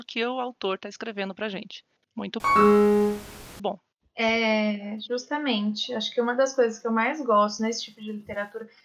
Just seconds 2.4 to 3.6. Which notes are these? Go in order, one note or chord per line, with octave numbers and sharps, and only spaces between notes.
C#6
G#3 E6